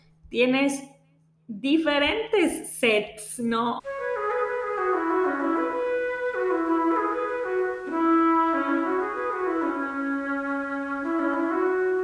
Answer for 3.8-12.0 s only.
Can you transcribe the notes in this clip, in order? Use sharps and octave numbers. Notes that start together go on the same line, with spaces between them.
C#5
B4
G#4
B4
B4
G#4
F#4
E4
F#4
C#4
E4
B4
B4
F#4
E4
E4
E4
B4
G#4
B4
B4
F#4
C#4
E4
C#4
E4
F#4
G#4
B4
F#4
E4
C#4
C#4
E4
C#4
E4
F#4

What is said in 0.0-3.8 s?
tienes diferentes sets, ¿no?